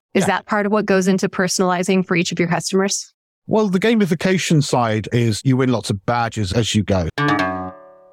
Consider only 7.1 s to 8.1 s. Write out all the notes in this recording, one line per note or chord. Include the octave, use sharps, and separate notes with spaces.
D3
G#2
F#2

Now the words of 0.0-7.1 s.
Is yeah. that part of what goes into personalizing for each of your customers? Well, the gamification side is you win lots of badges as you go.